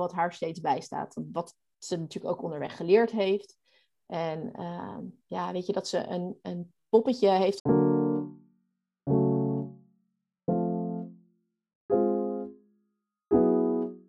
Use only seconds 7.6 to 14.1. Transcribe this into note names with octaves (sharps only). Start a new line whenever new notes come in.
D3 F#3 A#3
C#3 F#3 A3
F3 A3 C4 F4
G#3 C4 F4 G#4
F#3 B3 E4 G#4